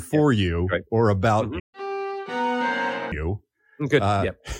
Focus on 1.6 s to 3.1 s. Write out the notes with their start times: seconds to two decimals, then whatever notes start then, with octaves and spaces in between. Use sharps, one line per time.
1.75 G4
2.29 B3 F#5 A#5
2.61 A#3 C#4 C5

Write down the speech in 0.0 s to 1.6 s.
for you Great. or about Mhm.